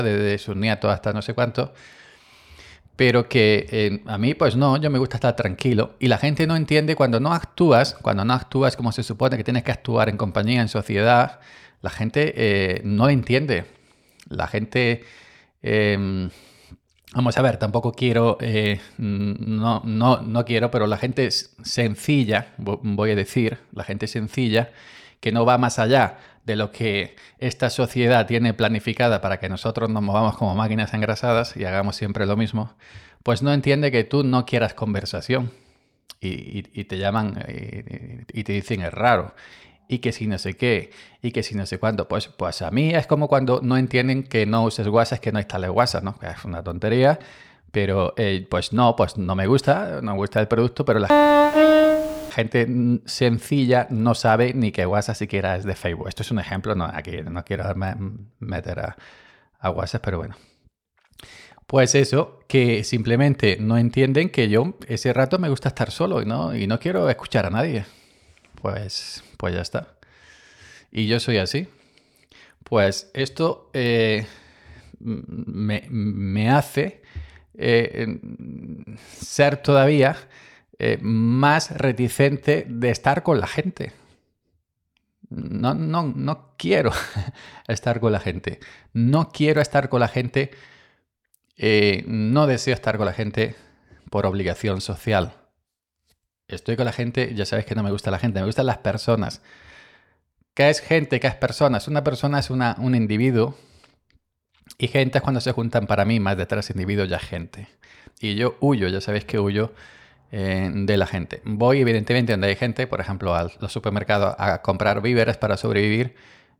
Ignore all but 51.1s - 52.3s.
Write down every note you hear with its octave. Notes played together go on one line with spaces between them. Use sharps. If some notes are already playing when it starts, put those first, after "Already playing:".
Already playing: D4
D#4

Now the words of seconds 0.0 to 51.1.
desde su nieto hasta no sé cuánto, pero que eh, a mí pues no, yo me gusta estar tranquilo y la gente no entiende cuando no actúas, cuando no actúas como se supone que tienes que actuar en compañía, en sociedad, la gente eh, no entiende. La gente... Em, Vamos a ver, tampoco quiero, eh, no, no, no quiero, pero la gente sencilla, voy a decir, la gente sencilla, que no va más allá de lo que esta sociedad tiene planificada para que nosotros nos movamos como máquinas engrasadas y hagamos siempre lo mismo, pues no entiende que tú no quieras conversación. Y, te llaman eh, y, te dicen es raro y que si no sé qué, y que si no sé cuánto. Pues, pues a mí es como cuando no entienden que no uses WhatsApp, que no instales WhatsApp, ¿no? Es una tontería, pero eh, pues no, pues no me gusta, no me gusta el producto, pero la